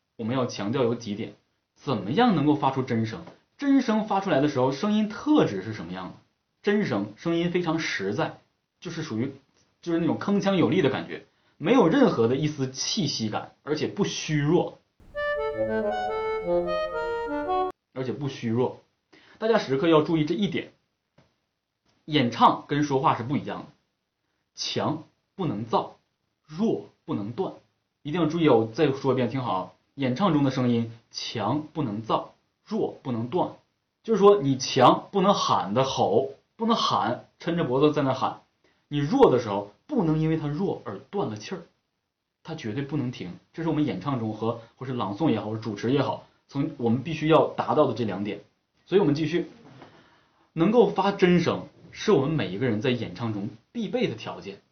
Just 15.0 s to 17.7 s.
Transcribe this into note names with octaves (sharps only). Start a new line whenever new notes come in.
D5
A4
A2
A3
G#3
F#5
A4
F3
D#5
A#4
D4
F#4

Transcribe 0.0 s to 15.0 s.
我们要强调有几点：怎么样能够发出真声？真声发出来的时候，声音特质是什么样的？真声声音非常实在，就是属于就是那种铿锵有力的感觉，没有任何的一丝气息感，而且不虚弱，